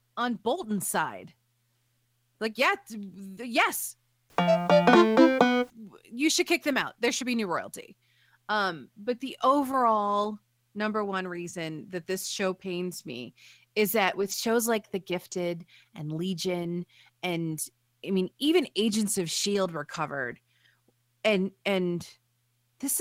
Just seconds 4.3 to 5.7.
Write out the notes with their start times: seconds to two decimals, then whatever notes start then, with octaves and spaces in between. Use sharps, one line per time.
4.38 F3
4.47 E5
4.70 F3 D5
4.87 B3
4.93 A3 F4
5.17 C4 E4
5.41 B3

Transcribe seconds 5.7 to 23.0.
you should kick them out. There should be new royalty. Um but the overall number one reason that this show pains me is that with shows like the gifted and legion and i mean even agents of shield were covered and and this